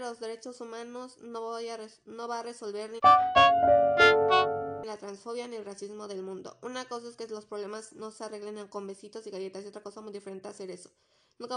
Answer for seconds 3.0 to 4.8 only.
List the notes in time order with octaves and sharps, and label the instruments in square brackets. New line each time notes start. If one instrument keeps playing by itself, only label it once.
[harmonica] D5 [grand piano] F#5
[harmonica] C#5 [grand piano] F5
[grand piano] F5
D5
[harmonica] F4 [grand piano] A4
[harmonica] F#4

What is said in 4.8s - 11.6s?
la transfobia ni el racismo del mundo. Una cosa es que los problemas no se arreglen con besitos y galletas y otra cosa muy diferente hacer eso. Nunca